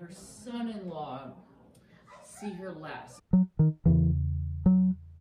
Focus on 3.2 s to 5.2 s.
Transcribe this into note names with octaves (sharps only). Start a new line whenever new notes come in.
F#3
D#3
E2 C#3 E3
F#3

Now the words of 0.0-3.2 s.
her son-in-law see her last,